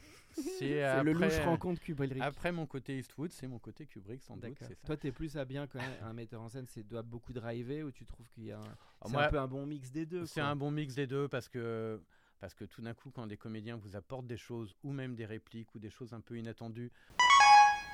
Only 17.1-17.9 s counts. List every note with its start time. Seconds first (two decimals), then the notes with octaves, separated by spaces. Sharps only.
17.20 B5
17.30 C#6
17.40 G#5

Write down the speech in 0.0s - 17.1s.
C'est le louche rencontre Kubrick. Après mon côté Eastwood, c'est mon côté Kubrick sans doute. Ça. Toi, t'es plus à bien quand même. Un metteur en scène, c'est doit beaucoup driver ou tu trouves qu'il y a un, Alors c'est un peu un bon mix des deux. C'est un bon mix des deux parce que parce que tout d'un coup, quand des comédiens vous apportent des choses ou même des répliques ou des choses un peu inattendues